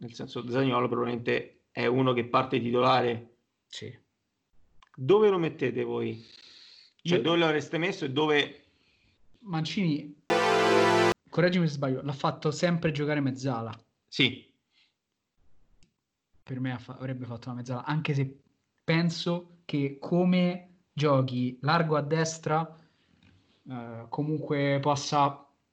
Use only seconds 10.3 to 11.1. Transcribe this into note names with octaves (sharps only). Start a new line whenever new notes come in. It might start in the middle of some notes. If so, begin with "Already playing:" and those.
Already playing: A2 F3 F4 G4 A4 B4
E4 G4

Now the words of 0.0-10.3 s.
Nel senso, Zagnolo probabilmente è uno che parte titolare. Sì. Dove lo mettete voi? Cioè, Io... dove lo avreste messo e dove... Mancini,